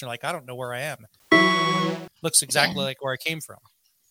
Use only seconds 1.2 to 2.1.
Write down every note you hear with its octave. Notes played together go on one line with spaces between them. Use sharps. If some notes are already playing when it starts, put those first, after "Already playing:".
E3 F#3 E4 C#6 B6